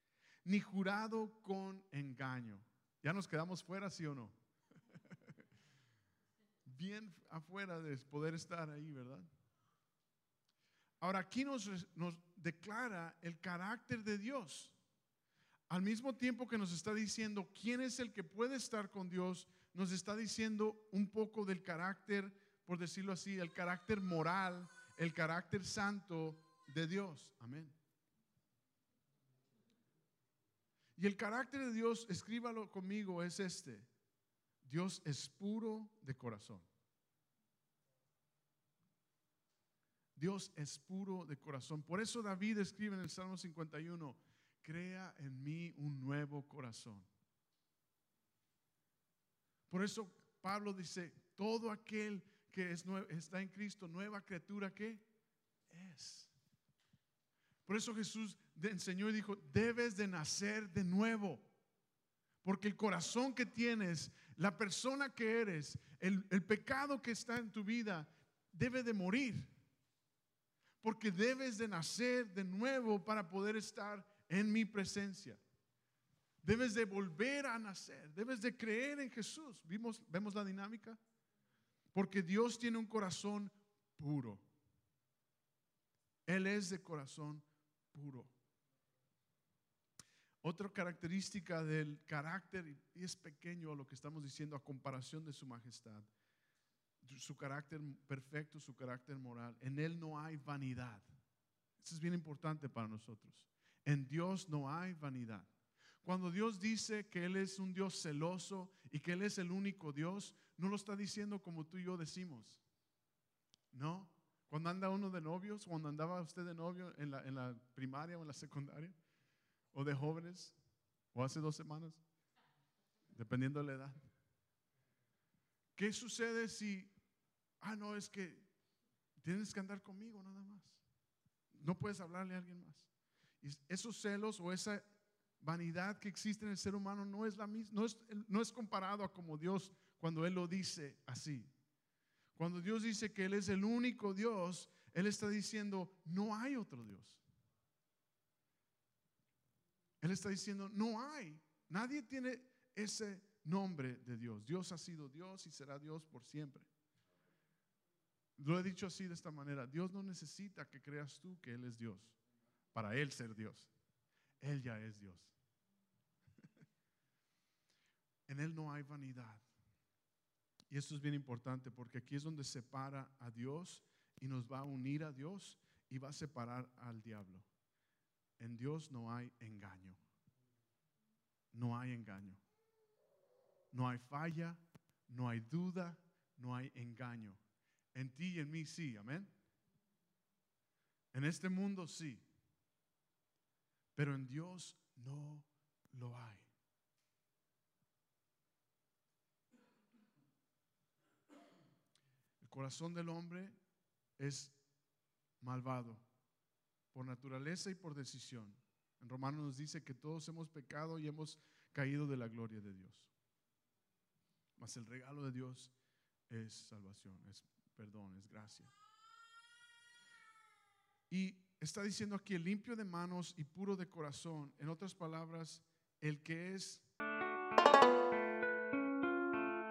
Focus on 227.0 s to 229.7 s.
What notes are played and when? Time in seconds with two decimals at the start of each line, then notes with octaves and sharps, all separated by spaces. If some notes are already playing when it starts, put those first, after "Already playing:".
Already playing: A3 D4
227.21 F#4
227.51 A3
227.58 F4
227.66 D4
227.74 C#4
227.82 B3 F4
228.12 A3
228.43 B4
228.73 C#4
229.03 F4
229.33 A3